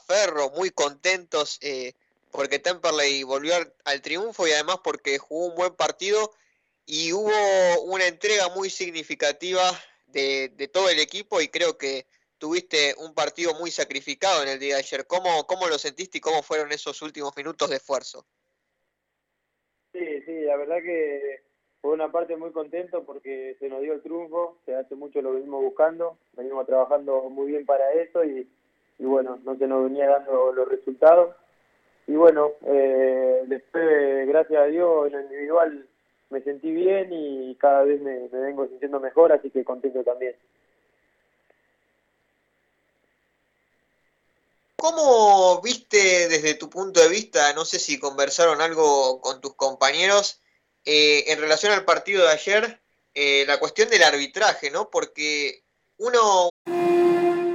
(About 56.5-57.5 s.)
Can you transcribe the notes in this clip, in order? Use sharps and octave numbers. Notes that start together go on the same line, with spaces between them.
F4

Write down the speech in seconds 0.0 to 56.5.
Ferro, muy contentos eh, porque Temperley volvió al, triunfo y además porque jugó un buen partido y hubo una entrega muy significativa de, todo el equipo y creo que tuviste un partido muy sacrificado en el día de ayer. ¿Cómo, ¿Cómo lo sentiste y cómo fueron esos últimos minutos de esfuerzo? Sí, sí, la verdad que fue una parte muy contento porque se nos dio el triunfo, que hace mucho lo venimos buscando, venimos trabajando muy bien para eso y, y bueno, no se nos venía dando los resultados y bueno, eh, después, gracias a Dios, en lo individual me sentí bien y cada vez me, vengo sintiendo mejor, así que contento también. ¿Cómo viste desde tu punto de vista, no sé si conversaron algo con tus compañeros, eh, en relación al partido de ayer, eh, la cuestión del arbitraje, ¿no? Porque uno,